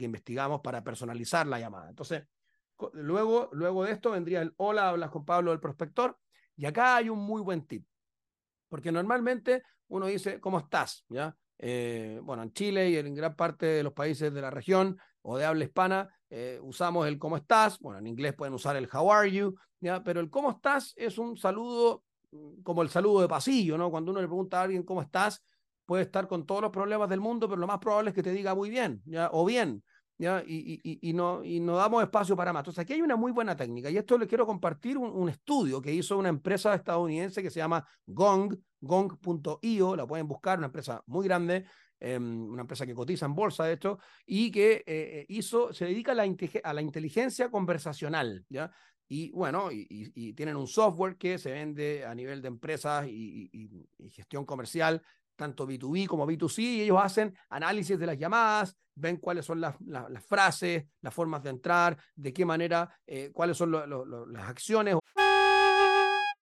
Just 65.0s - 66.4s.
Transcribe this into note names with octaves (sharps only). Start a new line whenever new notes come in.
G4 G#5